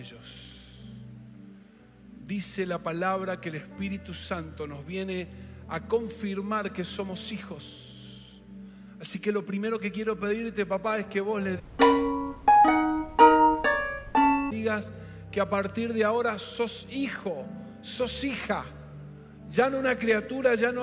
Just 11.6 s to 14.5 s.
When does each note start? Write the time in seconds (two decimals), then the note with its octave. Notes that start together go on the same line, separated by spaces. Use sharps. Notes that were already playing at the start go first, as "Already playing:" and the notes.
11.79 C#4 A#4 D5 B5
12.48 G#5
12.64 D#4 F#5
13.19 D#4 A#4 A#5
13.64 C#5 D5
14.15 C#4 A5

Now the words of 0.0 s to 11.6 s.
ellos. Dice la palabra que el Espíritu Santo nos viene a confirmar que somos hijos. Así que lo primero que quiero pedirte, papá, es que vos les